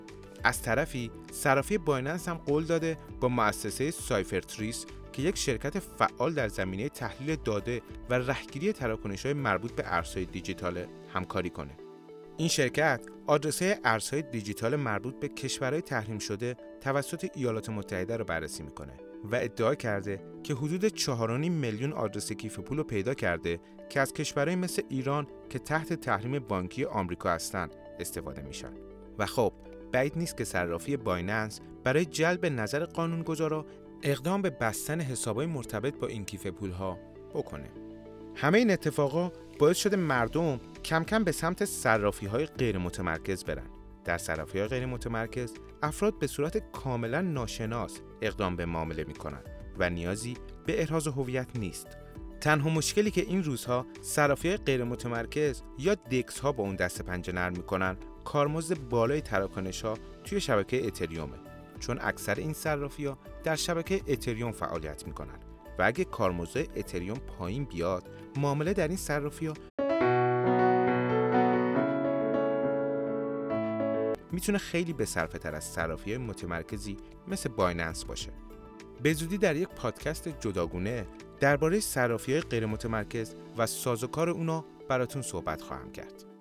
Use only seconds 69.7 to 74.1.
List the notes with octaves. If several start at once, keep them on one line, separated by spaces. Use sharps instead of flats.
C#4
E4
B2 F#4
F#3 B3
F#4
B2
A4
F#3 B3 F#4
F#4
C#3 E4
C#4
A3
C#4
C#3
A3
A2 E4
C#4
A3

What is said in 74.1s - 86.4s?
می‌تونه خیلی بهتر از صرافی متمرکزی مثل بایننس باشه. به زودی در یک پادکست جداگونه درباره صرافی های غیر متمرکز و سازوکار اونا براتون صحبت خواهم کرد.